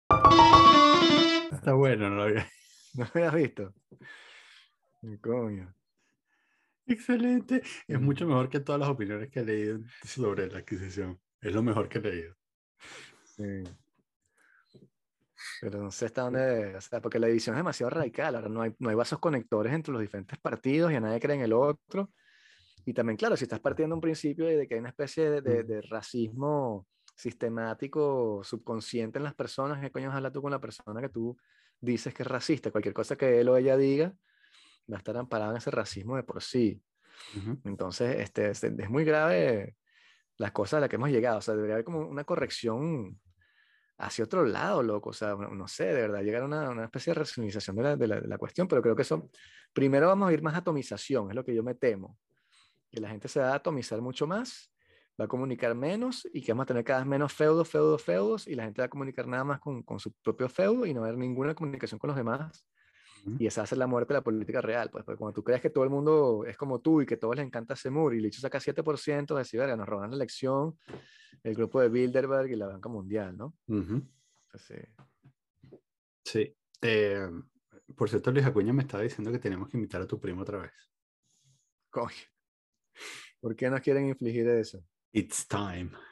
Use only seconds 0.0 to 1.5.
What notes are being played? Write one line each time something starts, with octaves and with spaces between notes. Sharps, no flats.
D6
C#6
E4
A#5
E4 C#6
E4
D4
F4
E4
D4
E4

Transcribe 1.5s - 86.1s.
Está bueno, no lo había... ¿No lo habías visto? Coño. Excelente. Es mucho mejor que todas las opiniones que he leído sobre la adquisición. Es lo mejor que he leído. Sí. Pero no sé hasta dónde, o sea, porque la división es demasiado radical, ahora no hay, no hay vasos conectores entre los diferentes partidos y a nadie cree en el otro. Y también, claro, si estás partiendo un principio de que hay una especie de, de, racismo sistemático, subconsciente en las personas, ¿qué coño habla tú con la persona que tú dices que es racista? Cualquier cosa que él o ella diga va a estar amparado en ese racismo de por sí. Entonces, este, es, es, muy grave las cosas a las que hemos llegado. O sea, debería haber como una corrección hacia otro lado, loco. O sea, no, sé, de verdad, llegar a una, una especie de racionalización de la, de, la, de la, cuestión, pero creo que eso, primero vamos a ir más a atomización, es lo que yo me temo. Que la gente se va a atomizar mucho más, va a comunicar menos y que vamos a tener cada vez menos feudos, feudos, feudos, y la gente va a comunicar nada más con, con su propio feudo y no va a haber ninguna comunicación con los demás. Y esa va a ser la muerte de la política real, pues, porque cuando tú crees que todo el mundo es como tú y que a todos les encanta Semur y Licho saca 7%, de decir, nos roban la elección, el grupo de Bilderberg y la banca mundial, ¿no? sí. Sí. Eh, por cierto, Luis Acuña me estaba diciendo que tenemos que invitar a tu primo otra vez. Coño. ¿Por qué nos quieren infligir eso? It's time.